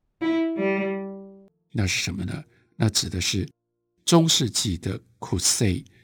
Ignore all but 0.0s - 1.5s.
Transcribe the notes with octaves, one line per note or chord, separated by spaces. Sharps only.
E4
G3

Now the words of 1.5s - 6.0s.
那是什么呢？那指的是 中世纪的 Crusade